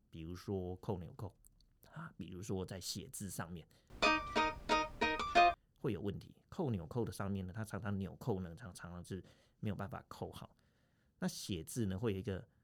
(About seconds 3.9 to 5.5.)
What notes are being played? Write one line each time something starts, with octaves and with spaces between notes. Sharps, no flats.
D#4 A#4 D#5 D6
D#4 A#4 D#5
D#4 A#4 D#5
D#4 A#4 D#5 D#6
D6
F4 C5 D#5 D6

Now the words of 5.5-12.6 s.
会有问题，扣纽扣的上面呢，它常常纽扣呢，常常常是没有办法扣好。那写字呢，会有一个